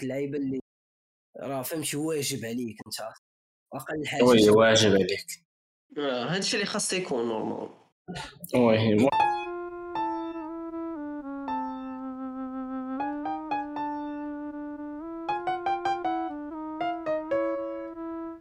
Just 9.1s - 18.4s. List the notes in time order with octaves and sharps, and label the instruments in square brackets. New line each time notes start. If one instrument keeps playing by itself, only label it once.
[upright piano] A5
[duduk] F4 [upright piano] G#5
[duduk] F4
F4
[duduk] E4 [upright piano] A5
[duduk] E4
D#4
E4
E4
D4
C#4
[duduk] C4 [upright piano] A5
[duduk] D4 [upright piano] G#5
[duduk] D#4 [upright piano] G5
[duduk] D4 [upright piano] G#5
[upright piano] A5
[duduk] D4
D4
E4
[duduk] F4 [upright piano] G#5
[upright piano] F#5
G5
G5
[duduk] E4 [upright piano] F#5
[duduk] D4
E4
D#4
[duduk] E4 [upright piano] F5
[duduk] D#4 [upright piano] D#5
[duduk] E4 [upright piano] C#5
[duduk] E4
E4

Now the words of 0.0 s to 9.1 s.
اللعيبة اللي راه فهمتي واجب عليك أنت. أقل حاجة oui واجب عليك. آه هذا الشيء اللي خاص يكون normal oui